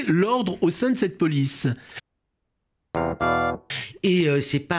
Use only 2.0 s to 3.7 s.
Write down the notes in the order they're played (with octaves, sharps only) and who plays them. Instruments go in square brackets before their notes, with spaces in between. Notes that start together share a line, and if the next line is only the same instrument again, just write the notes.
[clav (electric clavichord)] E2 C3 F5
[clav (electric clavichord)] E2 B2 [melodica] D5 F5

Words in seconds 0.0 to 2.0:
l'ordre au sein de cette police.